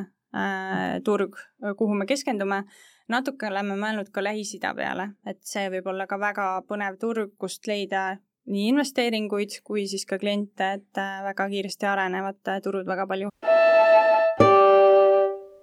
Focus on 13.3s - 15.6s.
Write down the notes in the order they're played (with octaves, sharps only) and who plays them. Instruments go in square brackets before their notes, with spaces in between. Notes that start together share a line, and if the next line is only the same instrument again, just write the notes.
[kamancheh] E5 A5
[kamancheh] G4 [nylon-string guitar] D5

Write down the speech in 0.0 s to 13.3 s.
äh, turg, kuhu me keskendume. natuke oleme mõelnud ka Lähis-Ida peale, et see võib olla ka väga põnev turg, kust leida nii investeeringuid kui siis ka kliente, et äh, väga kiiresti arenevad äh, turud, väga palju